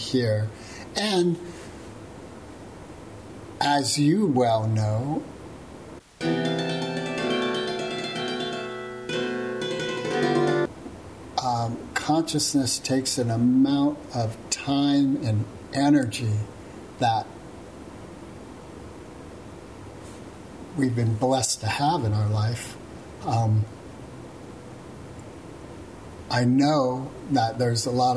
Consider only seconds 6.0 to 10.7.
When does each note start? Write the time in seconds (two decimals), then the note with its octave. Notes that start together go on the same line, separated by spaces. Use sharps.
6.21 C3 E3 B3 G5
6.45 F5
6.59 A5
6.69 G5
6.82 A5
6.97 D5
7.06 E5
7.18 B2 A3 F5
7.30 G5
7.42 A5
7.54 G5
7.67 F5
7.79 E5
7.91 F5
7.98 E5
8.04 F5
8.15 B2 A3 G5
8.28 G5
8.40 F5
8.53 E5
9.09 B2 A3 B4 C5
9.61 B4
9.71 C5
9.80 B4
9.89 C5
9.97 B4
10.05 A4
10.10 D3 G3 B3 G4
10.23 F4
10.35 F4
10.47 D4